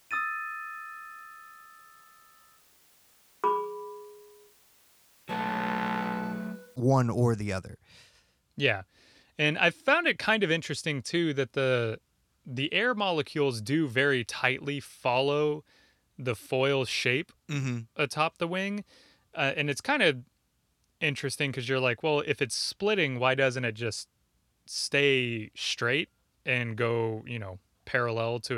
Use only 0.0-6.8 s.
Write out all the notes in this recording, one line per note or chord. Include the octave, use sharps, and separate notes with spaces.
D#6 E6 A6 D#7
G#4 B5 D6
B1 F#3 G#3 A3 B4 A5